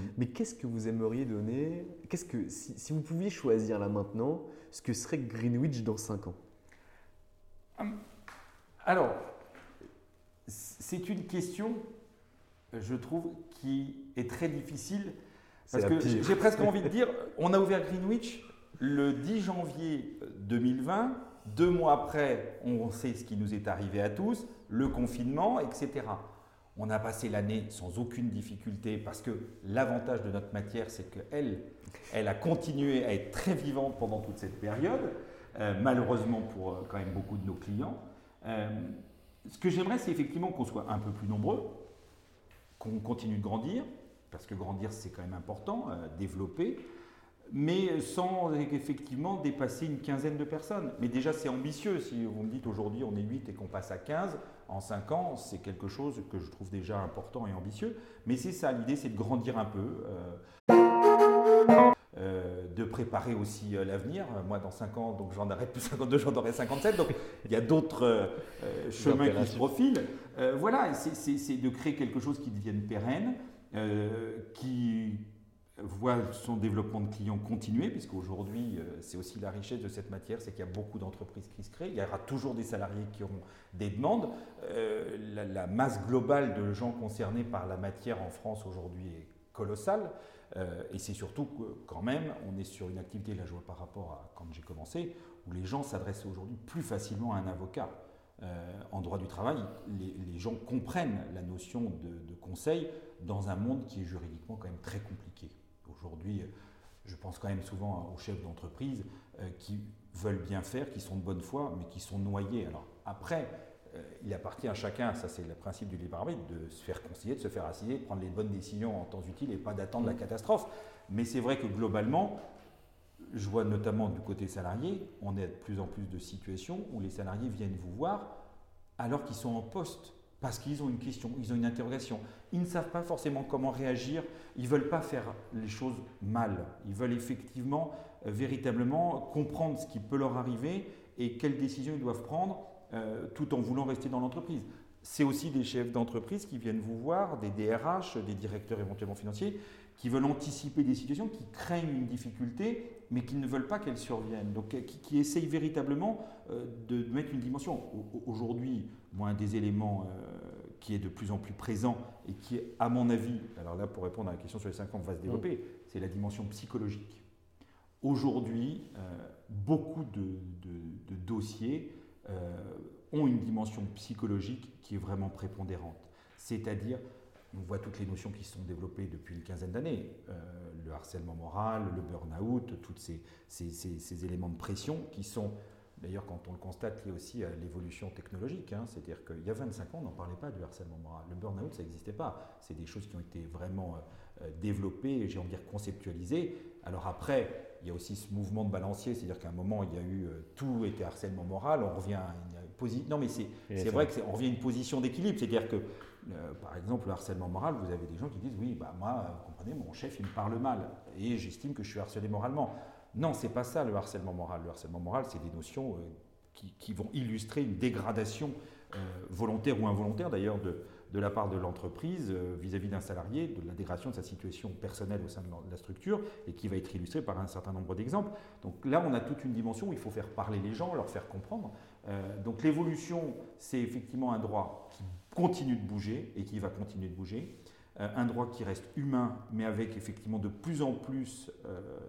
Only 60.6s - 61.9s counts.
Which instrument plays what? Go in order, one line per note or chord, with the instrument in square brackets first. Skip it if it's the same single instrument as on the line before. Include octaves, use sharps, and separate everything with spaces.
[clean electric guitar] A#3 [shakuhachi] F4
[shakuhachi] G#4
G#4
A4
[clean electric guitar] A#3 [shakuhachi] D#5
[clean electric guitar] B3